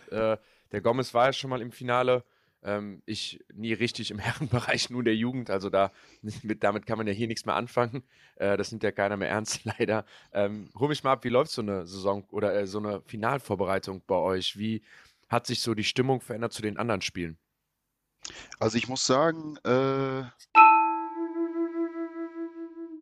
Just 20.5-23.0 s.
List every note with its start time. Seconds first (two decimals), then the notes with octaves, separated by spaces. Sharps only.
20.55 E4 A5 E6 D#7